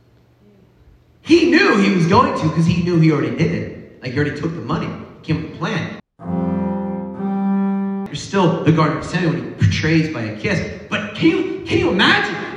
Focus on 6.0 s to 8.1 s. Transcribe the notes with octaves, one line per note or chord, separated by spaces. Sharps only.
F2 G3
G3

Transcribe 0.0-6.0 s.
He knew he was going to because he knew he already did it. Like he already took the money, came up with a plan.